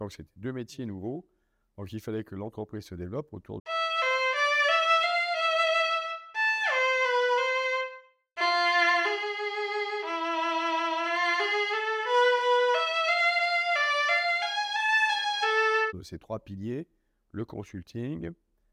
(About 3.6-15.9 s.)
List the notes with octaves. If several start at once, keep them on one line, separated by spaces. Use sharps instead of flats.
E5
C5
D5
E5
F5
E5
A5
C5
B4
C5
F4
G#4
E4
F4
G#4
A4
B4
B4
E5
F5
F5
D5
F5
G#5
A5
G#5
A4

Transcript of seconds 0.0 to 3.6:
Donc, c'était deux métiers nouveaux. Donc, il fallait que l'entreprise se développe autour